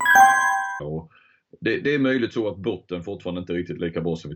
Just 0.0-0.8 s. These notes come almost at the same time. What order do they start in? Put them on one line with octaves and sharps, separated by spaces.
B5 G#6 G6 G5 C6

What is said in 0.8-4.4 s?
Och det, det är möjligt så att botten fortfarande inte är riktigt lika bra som i